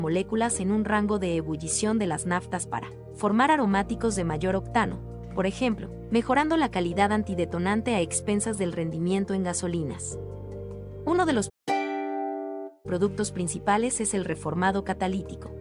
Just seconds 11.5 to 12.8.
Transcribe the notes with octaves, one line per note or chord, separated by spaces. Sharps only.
D4 G4 E5 G5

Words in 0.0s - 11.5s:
moléculas en un rango de ebullición de las naftas para formar aromáticos de mayor octano, por ejemplo, mejorando la calidad antidetonante a expensas del rendimiento en gasolinas. Uno de los